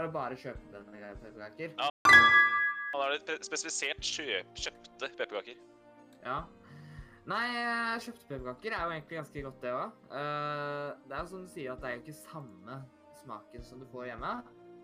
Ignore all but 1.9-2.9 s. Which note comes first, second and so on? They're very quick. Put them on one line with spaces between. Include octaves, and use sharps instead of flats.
D6 B6 G#6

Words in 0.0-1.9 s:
er det bare kjøpepepperkaker? Ja,